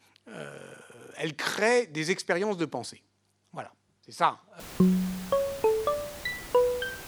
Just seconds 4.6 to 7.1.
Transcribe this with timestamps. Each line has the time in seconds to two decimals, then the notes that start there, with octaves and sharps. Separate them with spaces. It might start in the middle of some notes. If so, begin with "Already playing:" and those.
4.80 F#3
5.32 C#5
5.64 A4
5.87 D5
6.25 B6
6.55 B4
6.82 G6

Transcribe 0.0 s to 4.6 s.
elle crée des expériences de pensée. Voilà, c'est ça